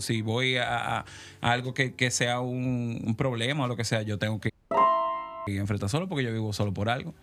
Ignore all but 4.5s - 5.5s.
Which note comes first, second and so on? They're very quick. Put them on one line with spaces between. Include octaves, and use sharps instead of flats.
E5 A#5 C6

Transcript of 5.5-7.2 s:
ir a enfrentar solo porque yo vivo solo por algo.